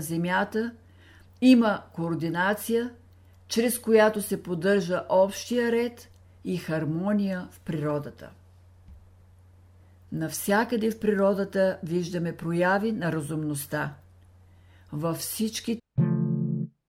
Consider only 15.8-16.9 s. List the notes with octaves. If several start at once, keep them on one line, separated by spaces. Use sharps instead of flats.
C#3 E3 F3 A3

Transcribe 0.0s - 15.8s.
Земята, има координация, чрез която се поддържа общия ред и хармония в природата. Навсякъде в природата виждаме прояви на разумността. Във всички